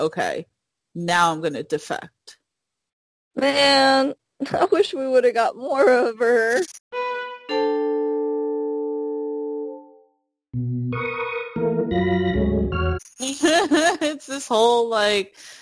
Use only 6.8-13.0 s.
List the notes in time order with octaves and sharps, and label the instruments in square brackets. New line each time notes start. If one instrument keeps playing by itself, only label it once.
[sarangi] B4
[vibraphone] D4 A4 C5 G5 A5
[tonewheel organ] B2
A#4 B4 C#6 D#6
E3 A3 A#3 A#4
F#2 F#3 F4 B5 A#6
D2 G#2 F#3 G#3 A3 C#4
E2 F#4 C#5 F6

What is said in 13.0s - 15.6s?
it's this whole like